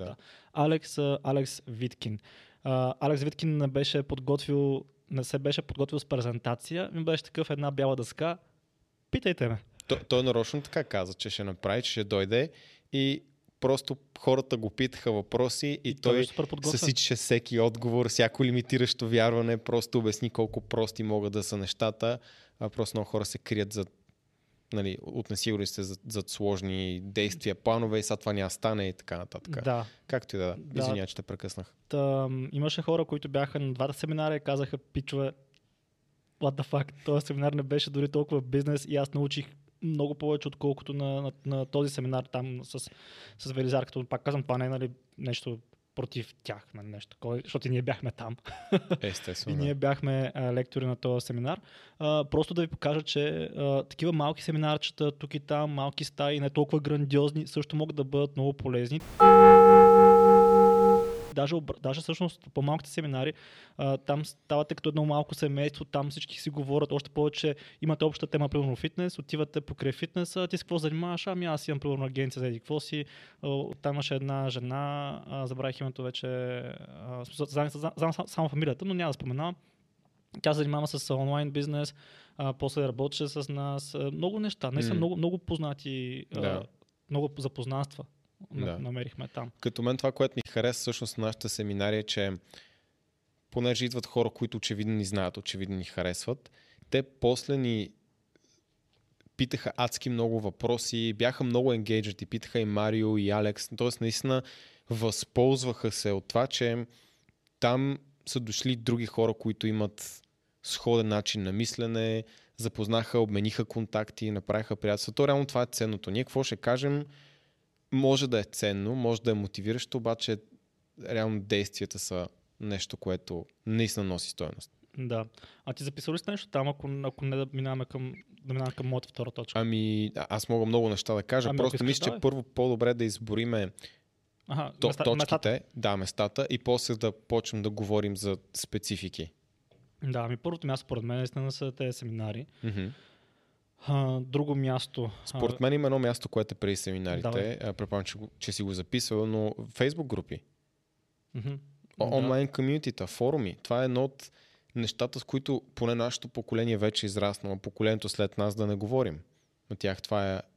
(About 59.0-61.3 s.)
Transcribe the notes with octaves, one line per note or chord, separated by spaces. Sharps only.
G3 G4 A#4 G#5 E6